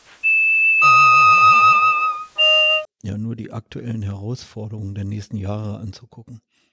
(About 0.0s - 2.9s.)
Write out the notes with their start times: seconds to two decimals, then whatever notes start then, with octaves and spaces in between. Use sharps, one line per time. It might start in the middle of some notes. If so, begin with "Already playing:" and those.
0.24 E7
0.82 D#6
2.39 D#5 F7